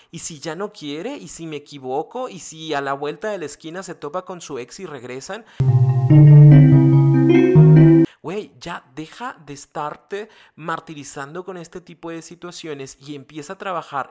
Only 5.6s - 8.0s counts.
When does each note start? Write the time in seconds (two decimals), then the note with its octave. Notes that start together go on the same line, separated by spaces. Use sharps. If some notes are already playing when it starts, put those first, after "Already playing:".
Already playing: C3 G4
5.68 A#2
5.89 A#2
6.10 D3 D#4
6.27 D3 D#4
6.51 C4 E4
6.72 C#3
6.93 C#3
7.14 C4
7.29 F4
7.34 C4 F#4
7.55 D#3
7.76 C4 E4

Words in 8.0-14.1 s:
güey, ya deja de estarte martirizando con este tipo de situaciones y empieza a trabajar